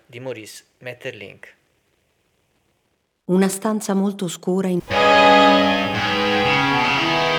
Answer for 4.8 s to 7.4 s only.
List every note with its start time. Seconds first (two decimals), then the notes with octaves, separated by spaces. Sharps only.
4.90 G2 C#4 G#4 B4 D#5 G#5
5.93 G#2 G#4 B4 G5
6.45 C#3
6.71 B2
6.84 C#3
6.97 D#3 B3 E4 G#4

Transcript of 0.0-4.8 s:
di Maurice Metterlink. Una stanza molto oscura in